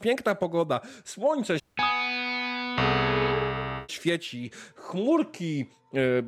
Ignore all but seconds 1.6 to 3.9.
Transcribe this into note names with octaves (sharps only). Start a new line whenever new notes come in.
B3 G#5 D#6
C2 G#4 A4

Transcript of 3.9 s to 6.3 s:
świeci, chmurki e,